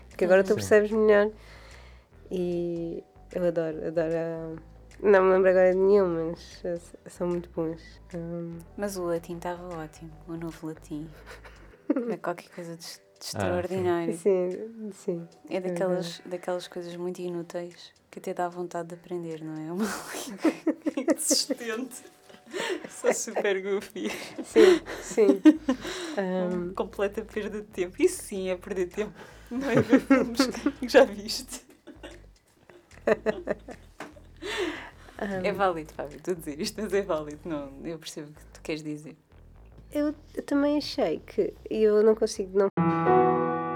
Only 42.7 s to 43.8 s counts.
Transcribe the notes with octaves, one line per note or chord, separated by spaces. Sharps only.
E3
B3 F#4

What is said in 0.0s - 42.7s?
Porque agora tu Sim. percebes melhor. E eu adoro, adoro. hum, não me lembro agora de nenhum, mas são muito bons. Hum, Mas o latim estava ótimo, o novo latim. É qualquer coisa de, de sim. extraordinário. sim, sim. É daquelas, daquelas coisas muito inúteis que até dá vontade de aprender, não é? É uma língua insistente. Só super goofy. Sim, sim. Hum, Completa perda de tempo. Isso sim é perder tempo. Não é ver filmes que já viste. É válido, Fábio, tu dizer isto, mas é válido. Não, eu percebo o que tu queres dizer. Eu, eu também achei que, e eu não consigo não